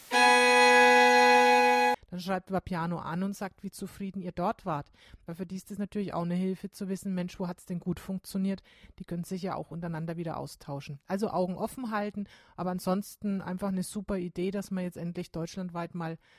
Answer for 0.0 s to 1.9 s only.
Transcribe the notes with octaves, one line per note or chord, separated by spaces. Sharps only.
B3 G#5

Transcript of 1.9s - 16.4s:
dann schreibt Vapiano an und sagt, wie zufrieden ihr dort wart. Weil für die ist das natürlich auch eine Hilfe zu wissen, Mensch, wo hat es denn gut funktioniert? Die können sich ja auch untereinander wieder austauschen. Also Augen offen halten, aber ansonsten einfach eine super Idee, dass wir jetzt endlich deutschlandweit mal